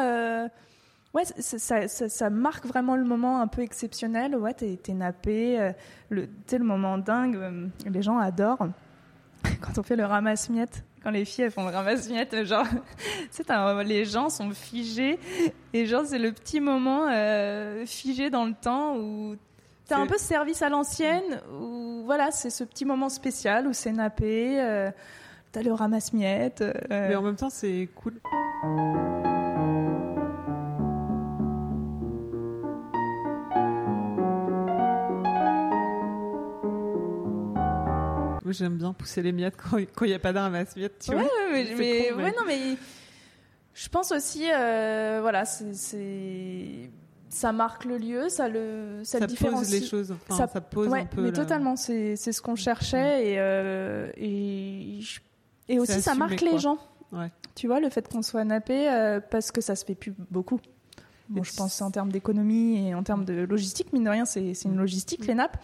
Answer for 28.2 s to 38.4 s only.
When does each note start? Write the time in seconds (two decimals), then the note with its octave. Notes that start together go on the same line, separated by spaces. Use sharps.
28.25 B5
28.32 D4 A#5
28.63 D#3
28.78 G#5
28.94 F2
29.24 F2 G#5
29.56 D#3
29.87 F2
30.17 D4
30.47 D3
30.79 D2
31.09 D2
31.39 D2
31.71 D2
32.02 A#2
32.32 A#2
32.63 D4
32.94 A#2 A#5
33.25 D4
33.51 F#5
33.55 A#2 G#5
33.86 G#2
34.18 F#3
34.48 F#3
34.68 F5
34.78 A#3 F#5
35.09 F#3
35.25 G#5
35.36 D#4 F#5
35.46 G#5
35.71 G#3 A#5
36.01 G#3
36.33 D4
36.63 G#3
36.94 F3
37.25 G#2
37.56 D#2 F#5
37.86 D#2
38.17 D4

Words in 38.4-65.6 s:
Moi, j'aime bien pousser les miettes quand il y a pas d'un ramasse-miettes, tu ouais, vois. ouais, mais, C'est mais- con, mais- ouais, non, mais je pense aussi, euh, voilà, c'est, ça marque le lieu, ça le, ça, Ça le pose les choses. Enfin, ça, pose ouais, un peu. mais totalement, c'est, c'est ce qu'on cherchait et, euh, et, aussi ça marque les gens. Ouais. Tu vois, le fait qu'on soit nappé, euh, parce que ça se fait plus beaucoup. Bon, je pense en termes d'économie et en termes de logistique, mine de rien, c'est, c'est une logistique, les nappes.